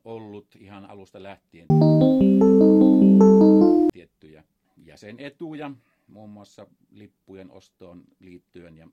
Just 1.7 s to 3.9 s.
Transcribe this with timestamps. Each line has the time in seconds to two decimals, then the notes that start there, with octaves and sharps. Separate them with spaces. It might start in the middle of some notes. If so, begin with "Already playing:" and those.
Already playing: D#3 A#3 G4
1.81 D#4
2.01 C4
2.21 G3
2.41 A4
2.61 D#4
2.81 C4
3.01 G3
3.21 A4
3.41 D#4
3.61 F4